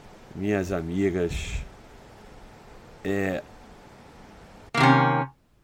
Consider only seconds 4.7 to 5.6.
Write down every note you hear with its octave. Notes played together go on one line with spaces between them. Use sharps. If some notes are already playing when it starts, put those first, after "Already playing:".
C3 D#3 A#3 C#4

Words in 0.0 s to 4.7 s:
minhas amigas, é,